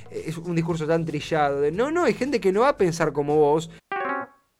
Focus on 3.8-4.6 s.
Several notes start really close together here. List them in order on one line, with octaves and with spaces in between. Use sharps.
G4 F#4 C#5 C4 C#4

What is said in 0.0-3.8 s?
Es un discurso tan trillado. De, no, no, hay gente que no va a pensar como vos.